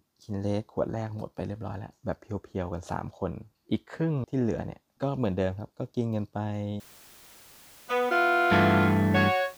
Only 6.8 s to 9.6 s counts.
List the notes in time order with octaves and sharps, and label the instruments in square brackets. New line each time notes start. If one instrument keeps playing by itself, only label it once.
[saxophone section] B3
B3 E4 F4
[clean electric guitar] G2 E3 A3
[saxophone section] F#4 C#5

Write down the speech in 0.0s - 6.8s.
กินเล็กขวดแรกหมดไปเรียบร้อยแล้ว แบบเพียวๆกัน 3 คน อีกครึ่งที่เหลือเนี่ยก็เหมือนเดิมครับ ก็กินกันไป